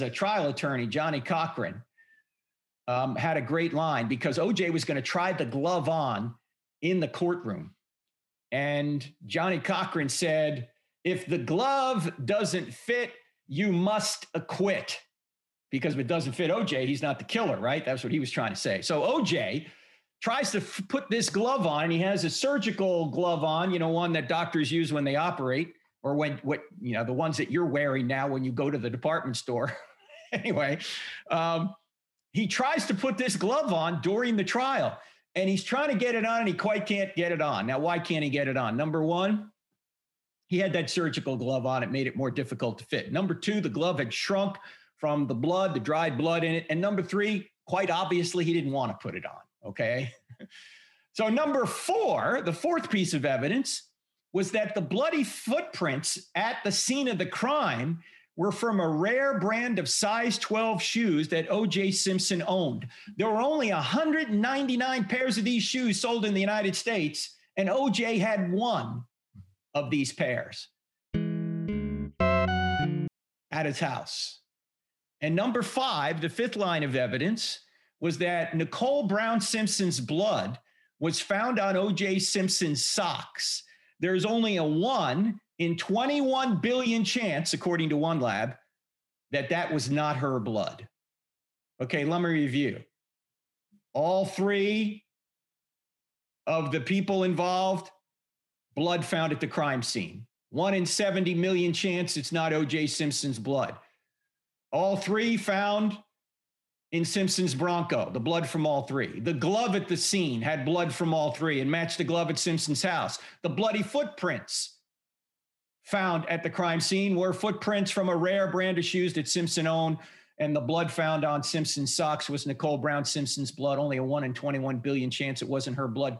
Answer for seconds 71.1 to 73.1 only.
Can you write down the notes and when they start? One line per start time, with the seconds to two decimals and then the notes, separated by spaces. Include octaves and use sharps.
71.14 E3 G#3
71.68 D2 G#3
72.20 F2 F#3 C5 E5
72.48 F#5
72.79 D3 F3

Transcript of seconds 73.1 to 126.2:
at his house. And number five, the fifth line of evidence was that Nicole Brown Simpson's blood was found on OJ Simpson's socks. There's only a one in 21 billion chance, according to one lab, that that was not her blood. Okay, let me review. All three of the people involved, blood found at the crime scene. One in 70 million chance it's not OJ Simpson's blood. All three found in Simpson's Bronco, the blood from all three. The glove at the scene had blood from all three and matched the glove at Simpson's house. The bloody footprints found at the crime scene were footprints from a rare brand of shoes that Simpson owned. And the blood found on Simpson's socks was Nicole Brown Simpson's blood. Only a one in 21 billion chance it wasn't her blood.